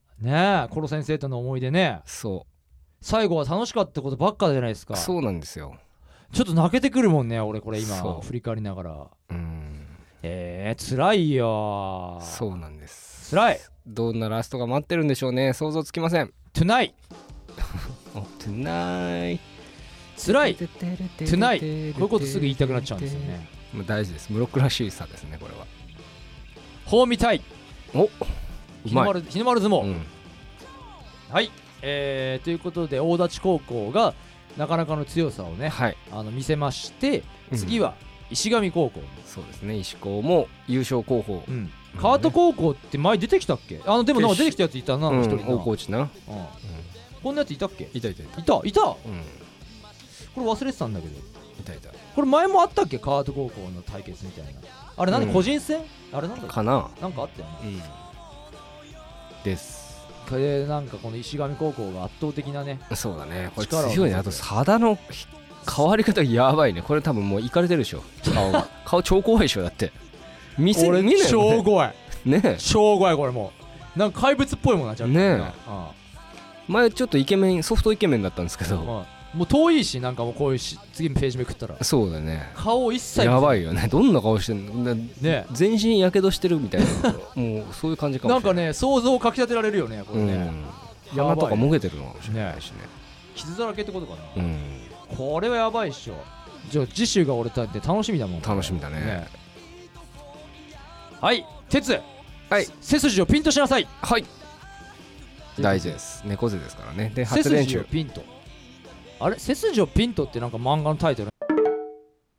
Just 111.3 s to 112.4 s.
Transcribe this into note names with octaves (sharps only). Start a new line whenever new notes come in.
D5
D#4
A4
F#5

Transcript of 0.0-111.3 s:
えね。えコロ先生との思い出ね。そ最後は楽しかったことばっかじゃないですか。うそうなんですよちょっと泣けてくるもんね俺これ今振り返りながら。うん。えー、辛いよ。そうなんです。辛い。どんなラストが待ってるんでしょうね。想像つきません。Tonight お Tonight 辛い。Tonight こういうことすぐ言いたくなっちゃうんですよね。もう大事です。ムロックらしいさですねこれは。ほうみたい。お日の丸日の丸相撲、うん。はい、えー、ということで大立高校がなかなかの強さをねはい。あの見せましてうん。次は石上高校、そうですね。石高も優勝候補。うん。川戸高校って前出てきたっけ？あのでもなんか出てきたやついたなうん。一人な、大河内な。うん。こんなやついたっけ？いたいたいた。いたいた。こうん。れ忘れてたんだけど。いたいた。これ前もあったっけ？川戸高校の対決みたいな。あれなんでうん。個人戦、あれなんだかな。なんかあったよね。うん。ですでなんかこの石上高校が圧倒的なねそうだね。これ強いね。あと肌の変わり方やばいね。これ多分もういかれてるでしょ。顔が。顔超怖いでしょだって。見せ俺見ない超よね。怖い。ね超怖いこれもう。なんか怪物っぽいもんなちゃんとねえ。うん。前ちょっとイケメンソフトイケメンだったんですけど。うんもう遠いしなんかもうこういうし次のページめくったら。そうだね。顔一切い。やばいよね。どんな顔してんの？なね。全身やけどしてるみたいなもうそういう感じかもなんかしれない。ね想像をかきたてられるよねこれね、うん。鼻とかもげてるのかもしれないしね。傷だらけってことかな、うん。これはやばいっしょ。じゃあ次週が俺だって楽しみだもん。楽しみだね。はい鉄はい。背筋をピンとしなさい。はい。大事です。猫背ですからね。で背筋を発電中。ピンとあれ？背筋をピンとってなんか漫画のタイトル？